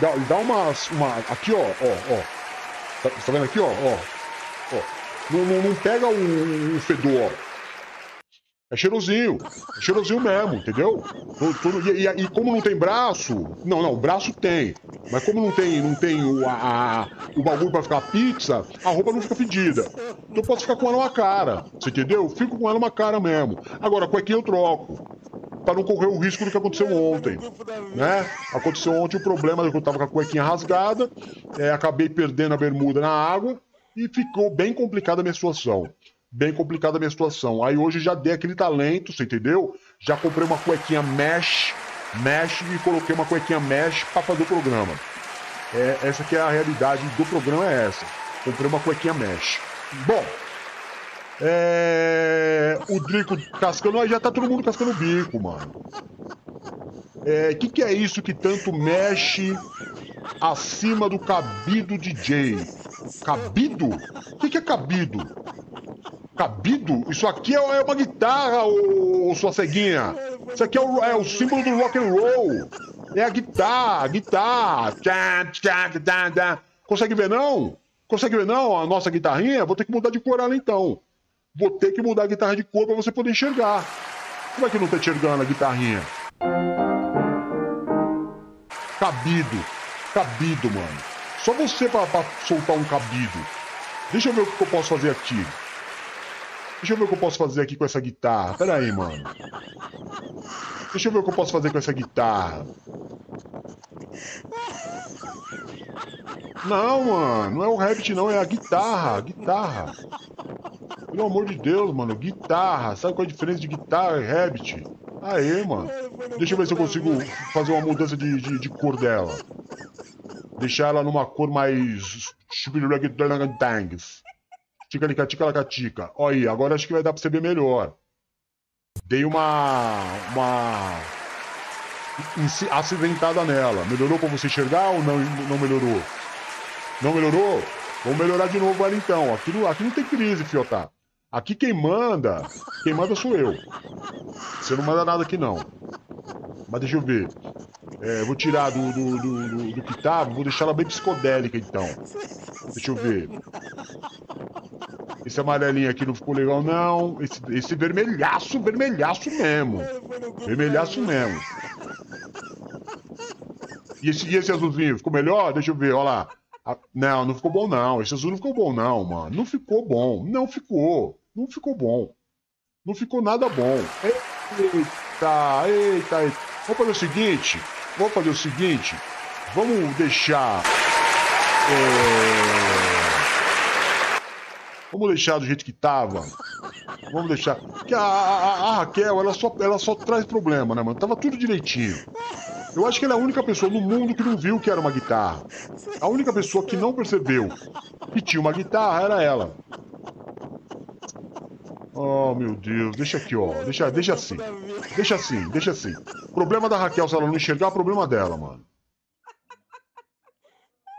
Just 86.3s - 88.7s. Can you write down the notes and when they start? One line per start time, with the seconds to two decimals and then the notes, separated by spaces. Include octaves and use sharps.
86.41 F3 C4 F4 F5
86.77 G3 C4 D#4 F5
87.02 F5
87.14 D3 G#3 D4
87.51 D#3 A#3 D4
87.87 D#3 G#3 D#4